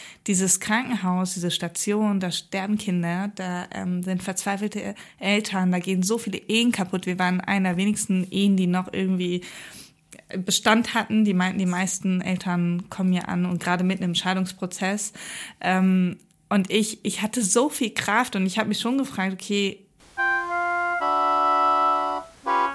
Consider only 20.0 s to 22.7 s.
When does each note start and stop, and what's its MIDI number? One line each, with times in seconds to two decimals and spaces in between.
20.18 20.93 65
20.18 20.39 79
20.50 20.98 77
21.01 22.18 62
21.01 22.18 66
21.01 22.31 76
21.01 22.18 83
22.46 22.71 61
22.46 22.65 65
22.46 22.65 67
22.46 22.65 71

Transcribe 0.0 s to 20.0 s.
Dieses Krankenhaus, diese Station, da sterben Kinder, da ähm, sind verzweifelte Eltern, da gehen so viele Ehen kaputt. Wir waren einer der wenigsten Ehen, die noch irgendwie Bestand hatten. Die meinten, die meisten Eltern kommen ja an und gerade mitten im Scheidungsprozess. Ähm, Und ich, ich hatte so viel Kraft und ich habe mich schon gefragt, okay,